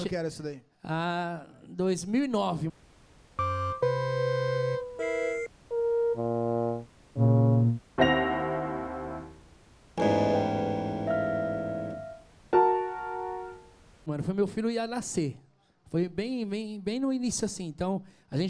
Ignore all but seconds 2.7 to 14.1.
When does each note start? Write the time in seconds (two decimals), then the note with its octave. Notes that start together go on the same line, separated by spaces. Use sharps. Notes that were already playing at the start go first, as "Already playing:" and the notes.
3.39 F#2 C5 D6
3.82 C3 B4 C5
4.99 E4 A#4 C7
5.71 A#4
6.16 A#2
7.17 A#2 C#3
7.98 D#2 C4 E4 F#5 A#6 F7
9.98 A1 E2 G#2 D#5 G#5
10.31 B4 G5
11.07 E5 F5 F6
12.53 F#4 A#4 A5